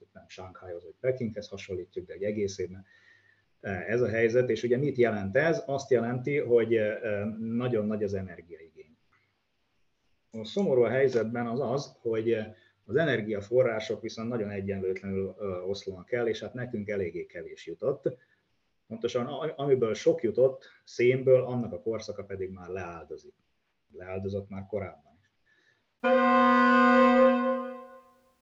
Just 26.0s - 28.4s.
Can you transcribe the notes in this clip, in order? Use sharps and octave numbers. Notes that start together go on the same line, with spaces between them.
B3 C5